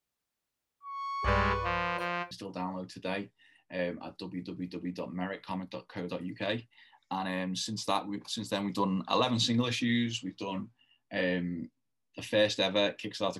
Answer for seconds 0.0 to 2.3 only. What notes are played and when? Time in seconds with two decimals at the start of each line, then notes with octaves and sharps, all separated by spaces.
0.83 C#6
1.24 B1 G2 G3 G#3 B4 D5
1.64 F3
1.98 F3 C5 G6 D7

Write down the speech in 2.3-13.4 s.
still download today um, at www.merrickcomic.co.uk. And um, since that, we since then we've done eleven single issues. We've done um, the first ever Kickstarter